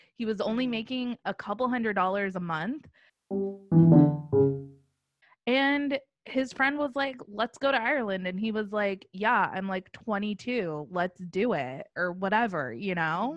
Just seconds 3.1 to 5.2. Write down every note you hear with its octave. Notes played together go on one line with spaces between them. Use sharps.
G3
E3
E3
D3
C#3